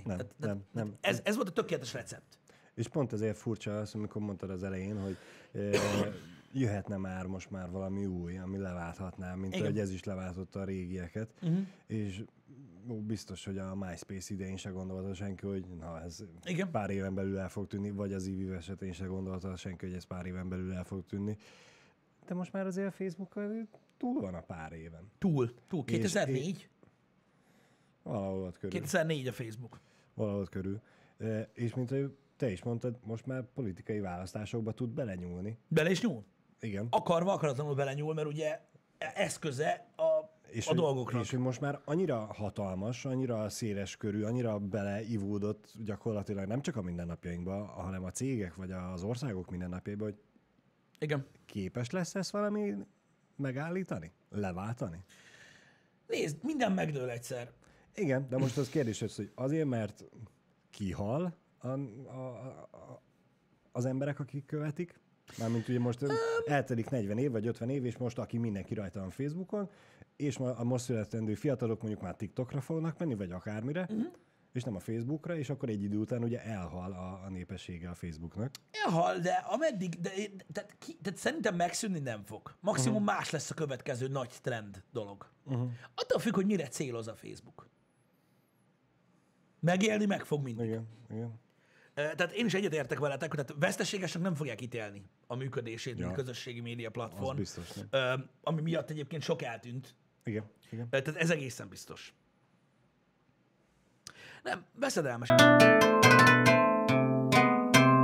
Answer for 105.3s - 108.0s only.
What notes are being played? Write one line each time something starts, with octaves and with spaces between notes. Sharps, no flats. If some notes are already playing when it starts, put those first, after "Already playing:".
Already playing: B2 E4
D4
A3 A4
C5
B2 C5
B4
A4
B4
A3 C5
C3
G#3 B3
C3 C5